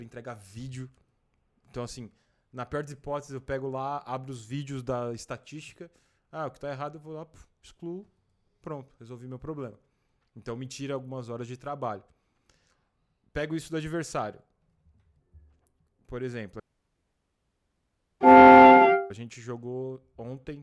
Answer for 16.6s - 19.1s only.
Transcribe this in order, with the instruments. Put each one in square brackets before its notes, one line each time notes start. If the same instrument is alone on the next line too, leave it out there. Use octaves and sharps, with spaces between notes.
[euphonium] C4 [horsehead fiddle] G4 F5 [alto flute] A5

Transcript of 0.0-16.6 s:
entrega vídeo. Então, assim, na pior das hipóteses, eu pego lá, abro os vídeos da estatística. Ah, o que tá errado, eu vou lá, excluo. Pronto, resolvi meu problema. Então me tira algumas horas de trabalho. Pego isso do adversário. Por exemplo,